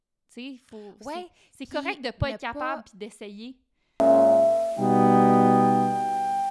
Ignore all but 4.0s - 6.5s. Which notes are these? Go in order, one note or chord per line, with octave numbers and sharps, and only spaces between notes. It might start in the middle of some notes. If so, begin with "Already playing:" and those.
Already playing: A#2 G#3 C#4 E5
B2 G3 B3 D#4 G5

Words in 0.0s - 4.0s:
Tu sais, il faut. c'est- Ouais, C'est correct de pas ne être capable pas- puis d'essayer.